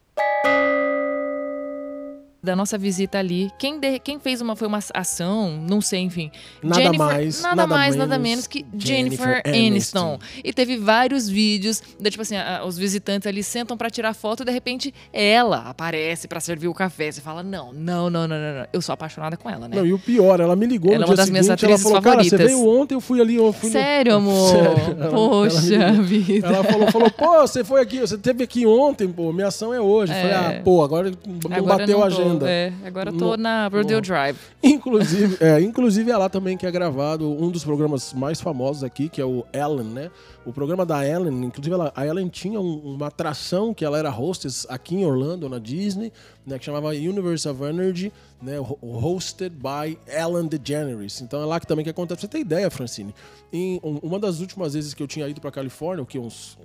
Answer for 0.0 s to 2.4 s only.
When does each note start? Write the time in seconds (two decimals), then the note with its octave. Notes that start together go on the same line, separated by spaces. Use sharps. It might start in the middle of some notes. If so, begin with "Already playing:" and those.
0.17 D5 D#5 G#5 B6
0.44 C#4 C5 D5 D#6 B6 C7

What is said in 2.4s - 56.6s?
da nossa visita ali, quem, de- quem fez uma foi uma ação, não sei, enfim. Nada mais, nada, nada mais, nada menos menos que Jennifer Jennifer, Aniston. Aniston. E teve vários vídeos, da, tipo assim, a- os visitantes ali sentam pra tirar foto e de repente ela aparece pra servir o café. Você fala: "Não, não, não, não, não, não. Eu sou apaixonada com ela, né?" Não, e o pior, ela me ligou Ela é no uma dia das minhas seguinte, ela atrizes falou, cara, você favoritas. veio ontem, eu fui ali, eu fui no- Sério, amor? Sério, ela- Poxa ela vida. Ela falou, falou, pô, você foi aqui, você teve aqui ontem, pô, minha ação é hoje. Eu Falei, É. ah, pô, agora Agora bater não a tô, agenda. é, agora eu tô No- na Rodeo no- Drive. Inclusive, é, inclusive é lá também que é gravado um dos programas mais famosos aqui, que é o Ellen, né? O programa da Ellen, inclusive ela- a Ellen tinha um- uma atração que ela era hostess aqui em Orlando, na Disney, né? Que chamava Universe of Energy, né? ho- Hosted by Ellen DeGeneres. Então é lá que também que acontece. Pra você ter ideia, Francine, em um- uma das últimas vezes que eu tinha ido pra Califórnia, o que uns,